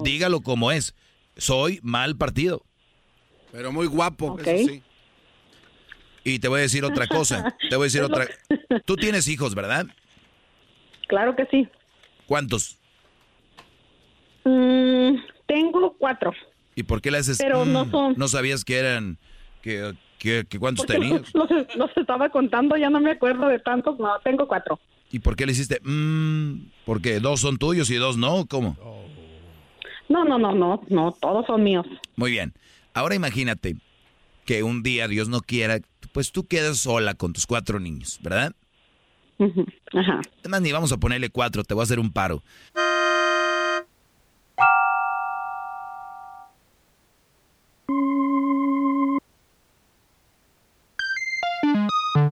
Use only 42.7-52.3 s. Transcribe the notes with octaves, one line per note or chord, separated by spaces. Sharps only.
F4 D#5 G6
F#5 G5 A#5 D6 F6 E7
C#4 C6
G6
C7
F5
D4
G#3
D#6
D3